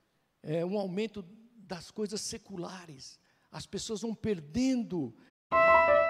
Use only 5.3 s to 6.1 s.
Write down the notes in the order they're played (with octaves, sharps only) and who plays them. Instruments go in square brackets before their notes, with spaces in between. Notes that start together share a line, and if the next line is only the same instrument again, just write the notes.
[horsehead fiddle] E5 [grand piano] C6
[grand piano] C6
B5
D5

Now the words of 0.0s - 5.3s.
é, um aumento das coisas seculares as pessoas vão perdendo